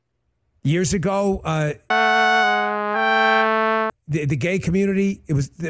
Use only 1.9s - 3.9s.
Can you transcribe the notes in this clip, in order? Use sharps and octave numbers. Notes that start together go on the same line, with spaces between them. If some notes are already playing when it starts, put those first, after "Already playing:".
Already playing: A3 F#5
G#3
A3 G5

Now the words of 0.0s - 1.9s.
Years ago, uh,